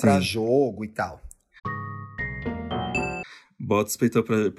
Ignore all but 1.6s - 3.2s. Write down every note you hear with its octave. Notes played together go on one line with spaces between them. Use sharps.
G#2 C#3 E3 C#6 D#6 A#6
B1 C#3 A#6 C7
E2 G#3 A#3
B1 A#2 G7
C2 F3 G3 F#5 E7